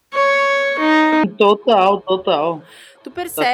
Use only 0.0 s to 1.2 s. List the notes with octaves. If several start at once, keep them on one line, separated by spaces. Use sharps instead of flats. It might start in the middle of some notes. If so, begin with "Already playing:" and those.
C#5
D#4